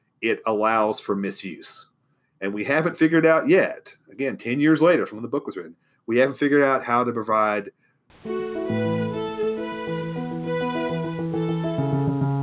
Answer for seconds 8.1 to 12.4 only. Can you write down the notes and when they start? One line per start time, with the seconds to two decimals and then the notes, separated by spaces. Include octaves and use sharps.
8.25 A3 F#4
8.40 A3
8.55 E4
8.69 A2 B4
8.84 E3
8.99 A3
9.14 E4 A4
9.28 A3
9.43 A3
9.57 E4 B4
9.72 A3
9.87 E3
10.01 E3
10.16 B3
10.31 E3
10.46 E3 B4
10.60 B3
10.75 E4
10.89 E3
11.04 E3
11.19 E3
11.33 E3 A4
11.49 E3
11.64 E4
11.78 C#3
11.92 C#3
12.07 C#3
12.21 C#3